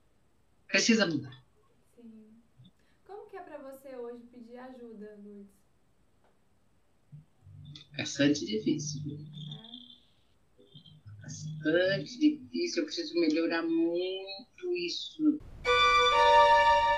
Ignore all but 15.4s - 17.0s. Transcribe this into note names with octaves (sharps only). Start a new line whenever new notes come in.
B4 D6
D5 A#5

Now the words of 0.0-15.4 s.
Precisa mudar. Sim. Como que é para você hoje pedir ajuda, Lourdes? Bastante difícil. É. Bastante difícil. Eu preciso melhorar muito isso.